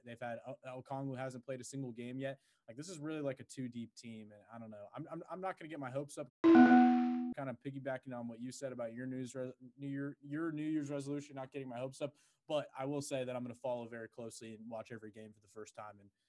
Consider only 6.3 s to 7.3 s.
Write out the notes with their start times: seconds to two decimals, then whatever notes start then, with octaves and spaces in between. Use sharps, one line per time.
6.44 E4
6.55 B3
6.66 B3